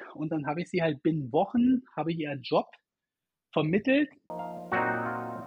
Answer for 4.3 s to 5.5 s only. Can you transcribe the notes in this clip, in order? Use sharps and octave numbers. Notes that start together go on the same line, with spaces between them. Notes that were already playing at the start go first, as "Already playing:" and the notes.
Already playing: F3 A#3 D#4
F5
A#2 F#3 C4 D#4 F#4
F4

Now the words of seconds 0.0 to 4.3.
Und dann habe ich sie halt binnen Wochen, habe ich ihren Job vermittelt,